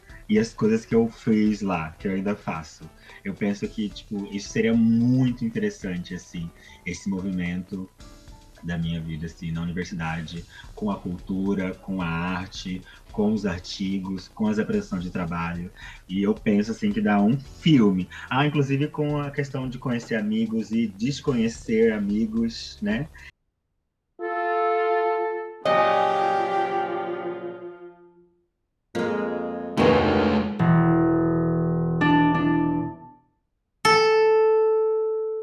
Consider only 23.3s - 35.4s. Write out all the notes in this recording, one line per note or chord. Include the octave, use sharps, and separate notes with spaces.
F4 A4
A#2 C#3 F3 F#3 F4 G4 D#5
F2 G#3 A#3
F1 D2 D#3 G#3 B3 F4 G#4
E1
D4
D4
A4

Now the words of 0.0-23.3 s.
e as coisas que eu fiz lá, que eu ainda faço, eu penso que tipo isso seria muito interessante, assim, esse movimento da minha vida assim na universidade, com a cultura, com a arte, com os artigos, com as apresentações de trabalho. E eu penso assim que dá um filme. Ah, inclusive com a questão de conhecer amigos e desconhecer amigos, né?